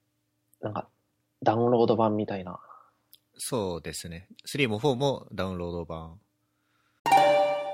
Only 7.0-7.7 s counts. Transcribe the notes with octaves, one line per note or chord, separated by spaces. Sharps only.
A#5
G5
D5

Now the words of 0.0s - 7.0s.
なんか、ダウンロード版みたいな。そうですね。3も4もダウンロード版。